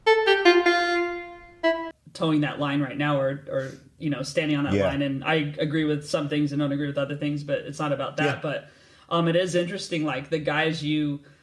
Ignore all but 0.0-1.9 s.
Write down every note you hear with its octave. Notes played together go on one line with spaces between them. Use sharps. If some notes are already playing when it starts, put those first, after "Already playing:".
A4
G4
F4
F4
E4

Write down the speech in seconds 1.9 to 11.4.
towing that line right now or or you know, standing on that Yeah. line and I agree with some things and don't agree with other things, but it's not about that. Yeah. But um it is interesting like the guys you